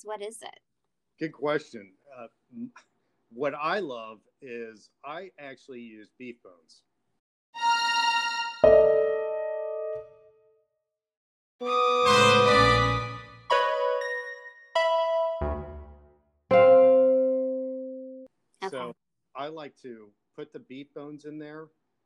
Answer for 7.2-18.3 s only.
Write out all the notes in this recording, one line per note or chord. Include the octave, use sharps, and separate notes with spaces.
A#5 F6
A4 D5 D#5
B3 D6 D#6
C#2 A2 B4 C5
A#1 C#4 B4 D5 B6
B4 C#5 D#5 B5 C#6
A#6
E5 B5
D2
C4 F5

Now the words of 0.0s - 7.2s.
What is it? Good question. Uh, what I love is I actually use beef bones.